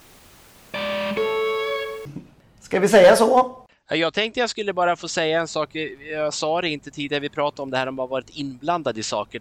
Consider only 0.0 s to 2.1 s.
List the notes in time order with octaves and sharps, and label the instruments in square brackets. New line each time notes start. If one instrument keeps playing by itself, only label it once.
[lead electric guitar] G#3 D5
[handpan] A4 [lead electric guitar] C#5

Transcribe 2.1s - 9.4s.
Ska vi säga så? Jag tänkte jag skulle bara få säga en sak. Jag sa det inte tidigare. Vi pratade om det här om att ha varit inblandad i saker.